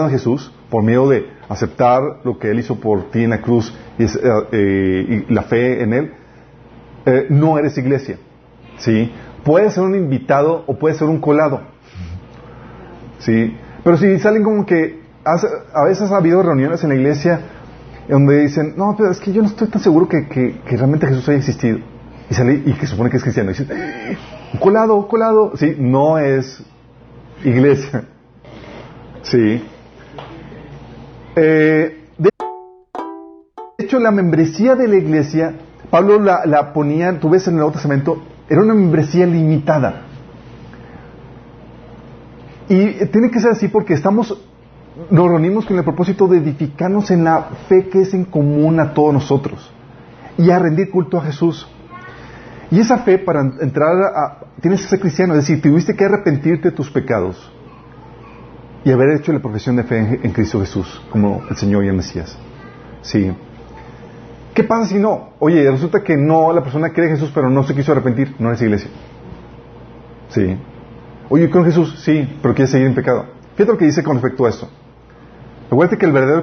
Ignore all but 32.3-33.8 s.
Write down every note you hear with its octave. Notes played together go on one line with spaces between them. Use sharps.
F#4 A4
F#4
E4 G4
F#4 A4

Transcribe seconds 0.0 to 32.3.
en Jesús, por medio de aceptar lo que Él hizo por ti en la cruz y, eh, y la fe en Él, eh, no eres iglesia. ¿Sí? Puedes ser un invitado o puedes ser un colado. ¿Sí? Pero si salen como que, a veces ha habido reuniones en la iglesia donde dicen, no, pero es que yo no estoy tan seguro que, realmente Jesús haya existido. Y sale, y que supone que es cristiano. Y dicen, eh, colado, colado. Sí, no es iglesia. Sí. Eh, de